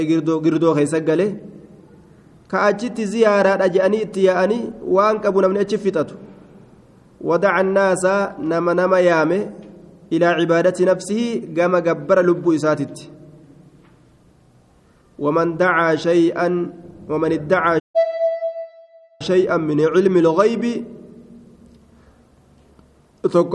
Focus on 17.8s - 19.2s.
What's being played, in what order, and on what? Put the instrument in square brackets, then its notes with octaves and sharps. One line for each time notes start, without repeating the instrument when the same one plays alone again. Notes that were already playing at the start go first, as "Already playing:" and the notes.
[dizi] E5